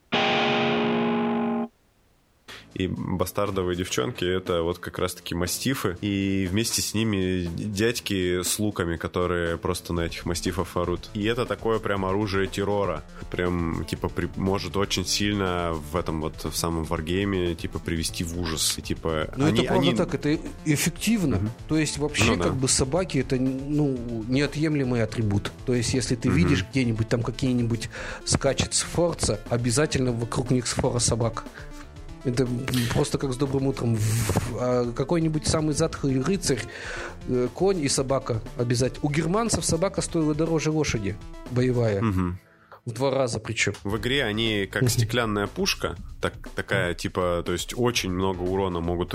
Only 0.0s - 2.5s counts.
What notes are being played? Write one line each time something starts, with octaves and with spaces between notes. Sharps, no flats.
A#3 F4 G#4 D#5 G5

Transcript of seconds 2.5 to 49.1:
И бастардовые девчонки это вот как раз-таки мастифы, и вместе с ними дядьки с луками, которые просто на этих мастифов орут. И это такое прям оружие террора. Прям, типа, при, может очень сильно в этом вот в самом варгейме, типа, привести в ужас. И, типа, ну, это правда они... так, это эффективно. Угу. То есть вообще ну, как бы собаки это ну неотъемлемый атрибут. То есть если ты угу. видишь где-нибудь там какие-нибудь скачет с форца, обязательно вокруг них сфора собак. Это просто как с добрым утром. А какой-нибудь самый затхлый рыцарь, э, конь и собака обязательно. У германцев собака стоила дороже лошади боевая. Угу. В два раза причем. В игре они как стеклянная пушка, так, такая типа, то есть очень много урона могут